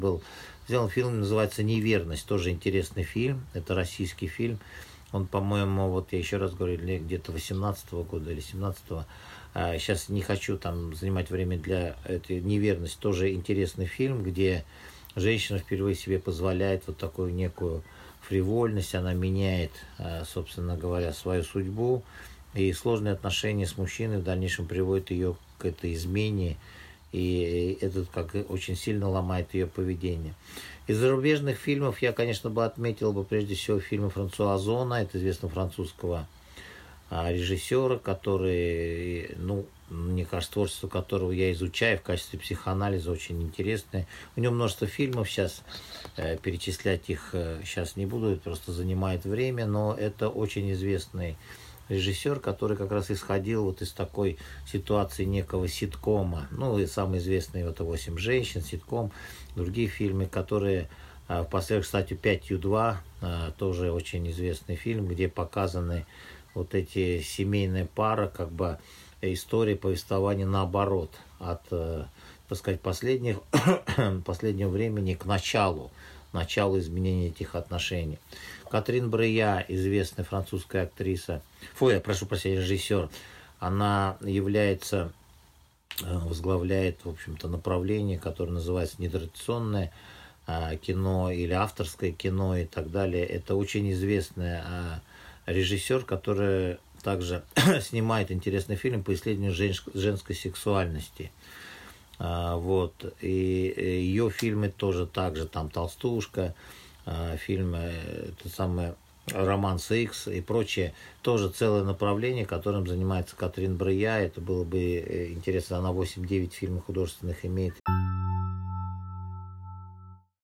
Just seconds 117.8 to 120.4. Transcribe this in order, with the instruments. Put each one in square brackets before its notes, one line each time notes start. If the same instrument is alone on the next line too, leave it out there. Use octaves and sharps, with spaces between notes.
[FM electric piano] F#2 A5 E6